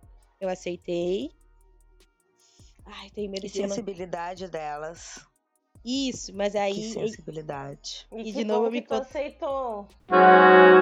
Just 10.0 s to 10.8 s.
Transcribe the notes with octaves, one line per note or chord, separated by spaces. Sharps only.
G#2 F#3 C#4 F#4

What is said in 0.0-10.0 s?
eu aceitei. Ai, tenho medo que de sensibilidade não... delas. Isso, mas aí. Que sensibilidade. E, e de novo me. Que tu aceitou.